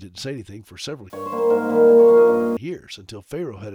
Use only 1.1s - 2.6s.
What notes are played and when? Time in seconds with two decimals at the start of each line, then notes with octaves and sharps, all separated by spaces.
1.13 G2 C#5
1.26 C5
1.32 G3 A#3
1.38 C5
1.50 G#2 A#4
1.69 D#3 G3 A#3
1.89 A#2
1.99 C#5
2.08 F3 A#3 F5
2.17 D#5
2.27 G2